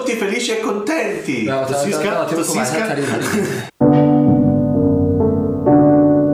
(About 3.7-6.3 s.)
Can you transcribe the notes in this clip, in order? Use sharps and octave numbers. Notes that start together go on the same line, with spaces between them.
D3 B3 D4
G#1
F#2
A3
D3 D4 F#4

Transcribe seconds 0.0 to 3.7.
tutti felici e contenti. No, Tossisca, no, no, tossisca.